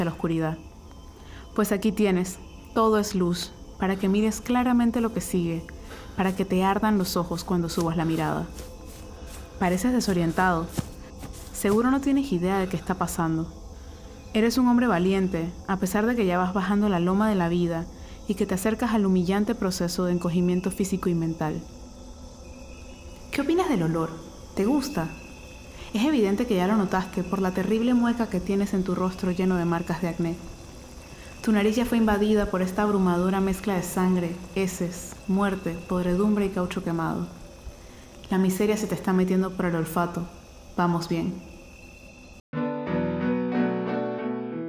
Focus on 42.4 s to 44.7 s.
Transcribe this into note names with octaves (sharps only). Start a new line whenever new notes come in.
D3 B3 D4
E2 B2 F#3 B3 D4
B2 F#3 B3
B2 F#3 A3 D4 F#4
B2 A3 D4 F#4
B2 A3 F#4
E3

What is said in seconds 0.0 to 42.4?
a la oscuridad. Pues aquí tienes, todo es luz, para que mires claramente lo que sigue, para que te ardan los ojos cuando subas la mirada. Pareces desorientado. Seguro no tienes idea de qué está pasando. Eres un hombre valiente, a pesar de que ya vas bajando la loma de la vida y que te acercas al humillante proceso de encogimiento físico y mental. ¿Qué opinas del olor? ¿Te gusta? Es evidente que ya lo notaste por la terrible mueca que tienes en tu rostro lleno de marcas de acné. Tu nariz ya fue invadida por esta abrumadora mezcla de sangre, heces, muerte, podredumbre y caucho quemado. La miseria se te está metiendo por el olfato. Vamos bien.